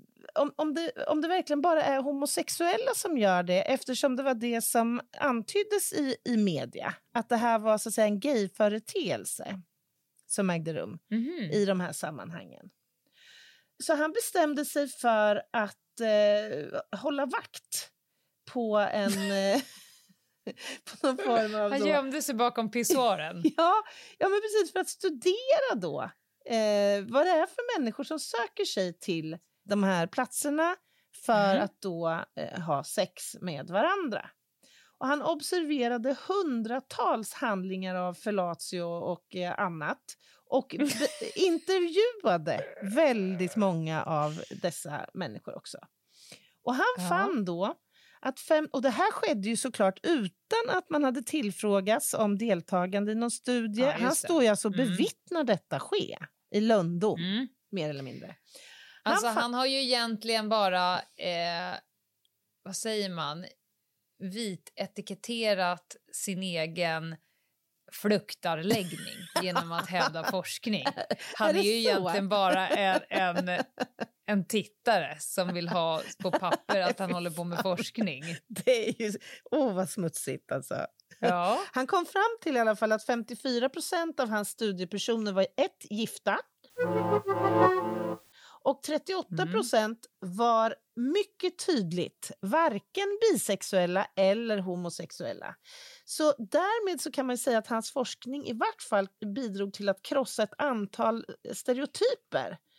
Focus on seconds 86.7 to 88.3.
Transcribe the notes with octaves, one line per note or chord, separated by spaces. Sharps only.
A2 F3 B4
A4
G#4
A2 F3 G4
G4
F#4
A2 F3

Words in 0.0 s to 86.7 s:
om, om, det, om det verkligen bara är homosexuella som gör det eftersom det var det som antyddes i, i media. Att det här var så att säga en gayföreteelse som ägde rum Mhm. i de här sammanhangen. Så han bestämde sig för att eh, hålla vakt på en... Eh, på någon form av... Han gömde sig bakom pissoaren. Ja, ja, men precis för att studera då eh, vad det är för människor som söker sig till de här platserna för Mm. att då eh, ha sex med varandra. Och han observerade hundratals handlingar av fellatio och eh, annat och intervjuade väldigt många av dessa människor också. Och han ja. fann då att fem, och det här skedde ju såklart utan att man hade tillfrågats om deltagande i någon studie. Ja, han står ju alltså och mm. bevittnar detta ske i Lundo, mm. mer eller mindre. Alltså han, han har ju egentligen bara, eh, vad säger man, vit etiketterat sin egen fluktarläggning genom att hävda forskning. Han är, är ju så? egentligen bara en, en, en tittare som vill ha på papper att han håller på med forskning. Det är ju... Åh, oh, vad smutsigt alltså. Ja. Han kom fram till i alla fall att 54 procent av hans studiepersoner var ett, gifta